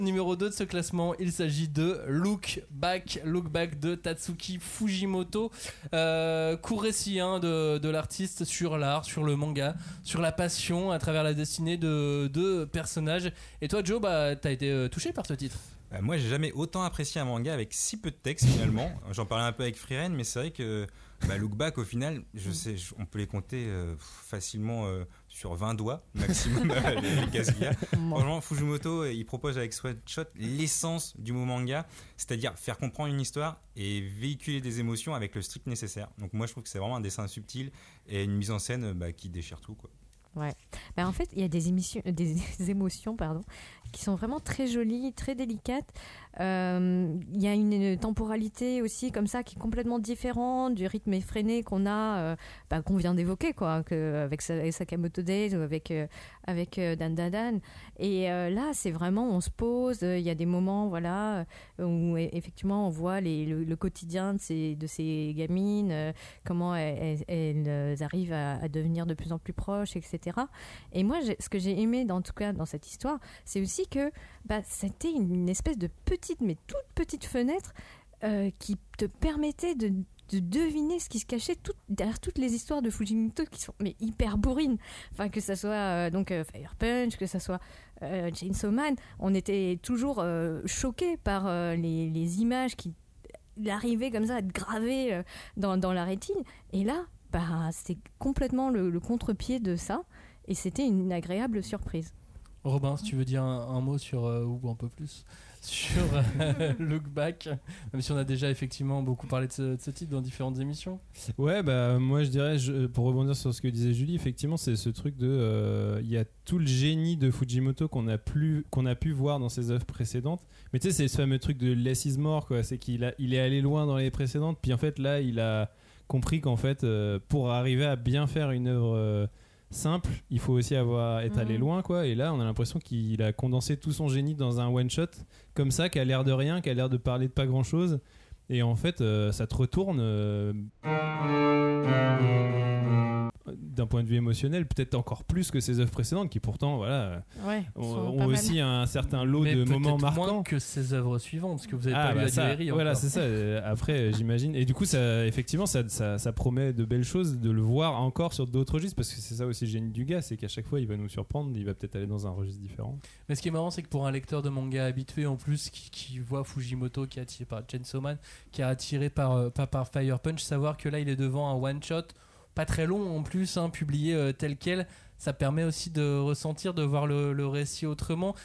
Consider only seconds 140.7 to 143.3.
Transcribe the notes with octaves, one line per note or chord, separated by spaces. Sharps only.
D#3
D3
C3
B2
B2
A#2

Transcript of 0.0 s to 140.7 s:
Numéro 2 de ce classement, il s'agit de Look Back. Look Back de Tatsuki Fujimoto. Euh, court récit hein, de, de l'artiste sur l'art, sur le manga, sur la passion à travers la destinée de deux personnages. Et toi, Joe, bah, t'as été euh, touché par ce titre moi, j'ai jamais autant apprécié un manga avec si peu de texte finalement. J'en parlais un peu avec Freeren, mais c'est vrai que bah, Look Back, au final, je sais, je- on peut les compter euh, facilement euh, sur 20 doigts maximum euh, les. Franchement, Fujimoto, euh, il propose avec Sweatshot l'essence du mot manga, c'est-à-dire faire comprendre une histoire et véhiculer des émotions avec le strict nécessaire. Donc moi, je trouve que c'est vraiment un dessin subtil et une mise en scène euh, bah, qui déchire tout. Quoi. Ouais. Bah, en fait, il y a des, émissions, des émotions pardon, qui sont vraiment très jolies, très délicates. Euh, Il y a une, temporalité aussi comme ça qui est complètement différente du rythme effréné qu'on a, euh, bah, qu'on vient d'évoquer, quoi, que, avec, Sa- avec Sakamoto Days ou avec, euh, avec euh, Dan Dan Dan. Et euh, là, c'est vraiment, on se pose, euh, il y a des moments, voilà, euh, où e- effectivement on voit le, quotidien de ces, gamines, euh, comment elles, arrivent à, devenir de plus en plus proches, etc. Et moi, ce que j'ai aimé, dans, en tout cas dans cette histoire, c'est aussi que bah, c'était une, espèce de petite, mais toute petite fenêtre euh, qui te permettait de, de deviner ce qui se cachait derrière toutes les histoires de Fujimoto qui sont mais hyper bourrines. Enfin, que ça soit euh, donc euh, Fire Punch, que ça soit euh, Chainsaw Man, on était toujours choqués par les, images qui arrivaient comme ça à être gravées dans, dans la rétine. Et là, bah, c'était complètement le contre-pied de ça. Et c'était une agréable surprise. Robin, si tu veux dire un, un mot sur, euh, ou un peu plus, sur euh, Look Back, même si on a déjà effectivement beaucoup parlé de ce, de ce titre dans différentes émissions. Ouais, bah moi je dirais, je- pour rebondir sur ce que disait Julie, effectivement c'est ce truc de, euh, il y a tout le génie de Fujimoto qu'on a plus, qu'on a pu voir dans ses œuvres précédentes. Mais tu sais, c'est ce fameux truc de less is more, quoi. C'est qu'il a, il est allé loin dans les précédentes, puis en fait là, il a compris qu'en fait, euh, pour arriver à bien faire une œuvre euh, simple, il faut aussi avoir être allé Mhm. loin, quoi. Et là, on a l'impression qu'il a condensé tout son génie dans un one shot, comme ça, qui a l'air de rien, qui a l'air de parler de pas grand chose. Et en fait, euh, ça te retourne euh,